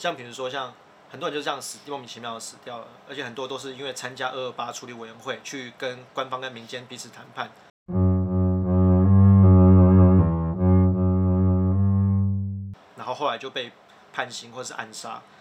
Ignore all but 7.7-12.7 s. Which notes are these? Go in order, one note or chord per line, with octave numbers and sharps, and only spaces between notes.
F#2
F#2
F#2
G2
F#2
E2
F#2
F#2
G2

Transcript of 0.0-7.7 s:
像比如说像很多人就这样死，莫名其妙的死掉了，而且很多都是因为参加二二八处理委员会去跟官方跟民间彼此谈判，